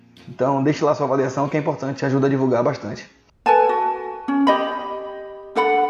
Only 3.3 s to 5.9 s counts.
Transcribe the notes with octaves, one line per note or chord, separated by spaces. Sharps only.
A4 B4 G#5 A5
F#4
C#4
G4 D#5 B5
D4 A4 F#5 B5